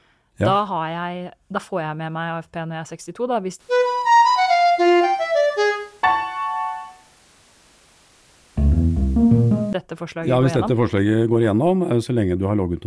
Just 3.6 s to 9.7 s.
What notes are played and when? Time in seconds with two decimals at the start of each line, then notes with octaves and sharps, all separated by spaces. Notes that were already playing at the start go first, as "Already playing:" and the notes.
3.70 B4
3.85 B5
4.05 A#5
4.24 B5
4.37 F#5
4.49 F5
4.78 F4
5.02 G5
5.19 E5
5.34 D5
5.56 G#4
6.03 F#5 A5 C#6 A6
8.58 C#2
8.71 E2
8.97 C2
9.16 A#3
9.31 A#2
9.51 G#3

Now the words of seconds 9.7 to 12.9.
dette forslaget Ja, går Hvis dette forslaget går igjennom, eh, så lenge du har logget